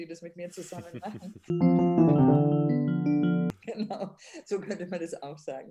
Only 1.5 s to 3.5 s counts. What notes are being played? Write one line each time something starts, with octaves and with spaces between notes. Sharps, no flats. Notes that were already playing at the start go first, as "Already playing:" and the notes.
Already playing: E3 F4
F3 C4
F3 F4
E3 E4
D3
C3 E3
D3 E3
E3
B3
F3
D4
F3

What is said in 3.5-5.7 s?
genau, so könnte man das auch sagen.